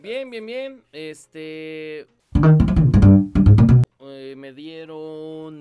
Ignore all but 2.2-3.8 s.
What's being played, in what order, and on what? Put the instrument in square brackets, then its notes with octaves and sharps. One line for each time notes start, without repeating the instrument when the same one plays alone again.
[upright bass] D3
D#3
E3
F3
E3
A#2
G#2
G2
G2
G#2
A#2
B2